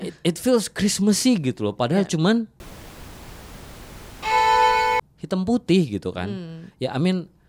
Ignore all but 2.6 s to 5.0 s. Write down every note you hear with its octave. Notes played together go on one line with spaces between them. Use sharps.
A4 B4